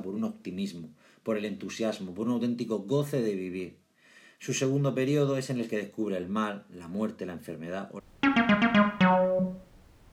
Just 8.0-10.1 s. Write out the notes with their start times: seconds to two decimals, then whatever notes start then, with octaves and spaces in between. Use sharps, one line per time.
8.23 C#4
8.36 A#3
8.49 G#3
8.62 A#3
8.74 G#3
9.01 F#3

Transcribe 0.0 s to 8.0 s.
por un optimismo, por el entusiasmo, por un auténtico goce de vivir. Su segundo periodo es en el que descubre el mal, la muerte, la enfermedad o